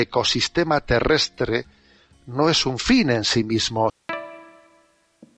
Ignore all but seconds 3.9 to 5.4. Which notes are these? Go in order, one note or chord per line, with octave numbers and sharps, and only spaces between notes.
E4 D5